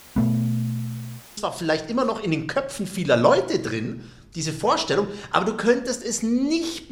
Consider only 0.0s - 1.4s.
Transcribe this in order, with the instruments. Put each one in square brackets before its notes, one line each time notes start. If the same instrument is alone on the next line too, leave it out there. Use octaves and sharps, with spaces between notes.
[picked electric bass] B2 A3 B3